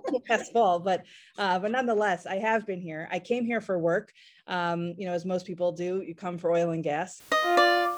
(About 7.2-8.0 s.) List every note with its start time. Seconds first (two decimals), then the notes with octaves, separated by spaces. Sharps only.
7.32 D#5
7.44 F4
7.57 D5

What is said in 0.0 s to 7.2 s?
last fall. But uh, but nonetheless, I have been here. I came here for work. Um, you know, as most people do, you come for oil and gas.